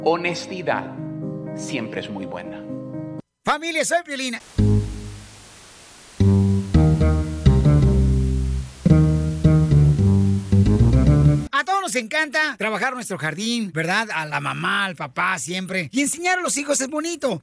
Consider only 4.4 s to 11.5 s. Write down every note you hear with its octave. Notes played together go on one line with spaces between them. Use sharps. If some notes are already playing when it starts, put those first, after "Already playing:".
G#1 G#2
G2
D#2 D#3
D#2 D#3
C2 C3
D2 D3
C2 C3
F3
D#2 D#3
D#2 D#3
D2 D3
G2
G2
G#1 G#2
A#1 A#2
C2 C3
D2 D3
D3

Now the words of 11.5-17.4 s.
A todos nos encanta trabajar nuestro jardín, ¿verdad? A la mamá, al papá, siempre. Y enseñar a los hijos es bonito.